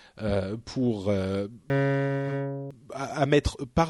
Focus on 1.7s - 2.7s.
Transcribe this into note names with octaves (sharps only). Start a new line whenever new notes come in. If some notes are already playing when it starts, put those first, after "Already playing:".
Already playing: C#3